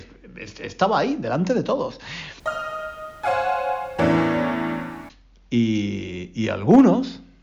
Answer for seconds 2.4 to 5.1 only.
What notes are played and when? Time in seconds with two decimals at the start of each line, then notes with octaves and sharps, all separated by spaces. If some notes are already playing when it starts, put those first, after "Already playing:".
2.46 D#5 F6
3.23 C5 C#5 F5 F#5 G#5
3.98 E2 A2 E3 C#4 D4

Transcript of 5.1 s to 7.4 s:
Y, y algunos,